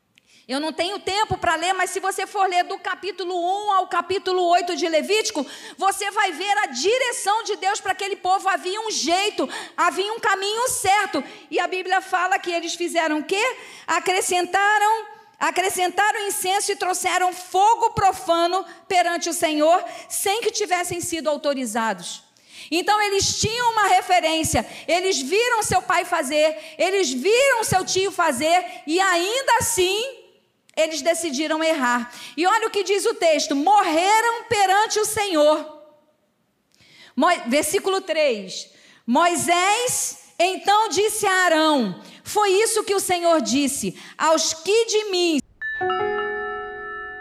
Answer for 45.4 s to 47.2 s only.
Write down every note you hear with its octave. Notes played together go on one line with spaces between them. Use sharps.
A6
F#4
E6
G#4
E6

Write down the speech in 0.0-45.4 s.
eu não tenho tempo para ler, mas se você for ler do capítulo 1 ao capítulo 8 de Levítico, você vai ver a direção de Deus para aquele povo. Havia um jeito, havia um caminho certo. E a Bíblia fala que eles fizeram o quê? Acrescentaram acrescentaram incenso e trouxeram fogo profano perante o Senhor, sem que tivessem sido autorizados. Então eles tinham uma referência, eles viram seu pai fazer, eles viram seu tio fazer, e ainda assim eles decidiram errar. E olha o que diz o texto: morreram perante o Senhor. Versículo 3: Moisés então disse a Arão: foi isso que o Senhor disse: Aos que de mim